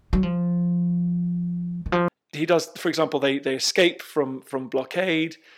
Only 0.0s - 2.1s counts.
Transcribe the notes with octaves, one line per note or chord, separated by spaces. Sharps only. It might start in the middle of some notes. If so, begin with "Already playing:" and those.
F#3
F3
D#3
F3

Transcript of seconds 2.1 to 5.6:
he does, for example, they, they escape from, from blockade.